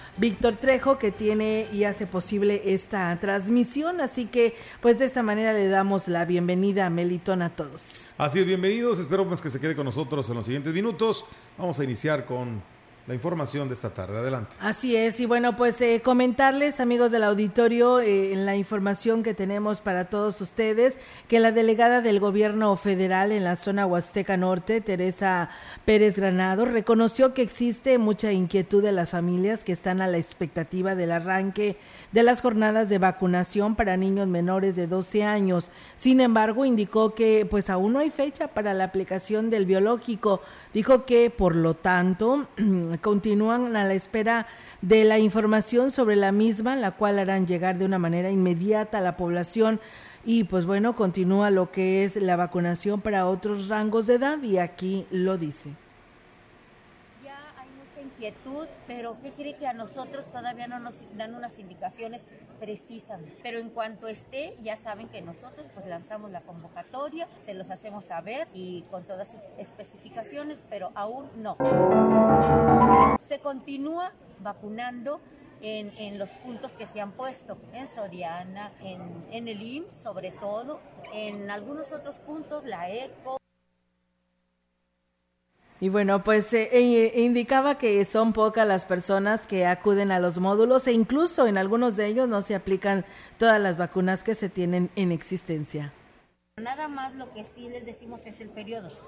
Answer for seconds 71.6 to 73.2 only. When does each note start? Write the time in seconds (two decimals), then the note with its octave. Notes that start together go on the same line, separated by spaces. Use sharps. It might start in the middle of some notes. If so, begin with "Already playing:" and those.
Already playing: C#2 C5
71.71 F#3
71.91 A3 E5
72.11 A3
72.29 D#2
72.49 D#2
72.68 D#2 F#5
72.81 B5
72.87 D#2
72.93 C6
73.01 C#6